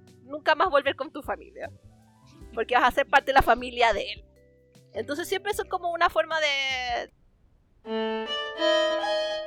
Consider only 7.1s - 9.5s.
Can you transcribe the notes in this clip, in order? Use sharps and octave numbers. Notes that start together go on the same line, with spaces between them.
A3
D5
E4 D#5
D#5 G#5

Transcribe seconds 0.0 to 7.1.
nunca más volver con tu familia, porque vas a ser parte de la familia de él. Entonces siempre eso es como una forma de,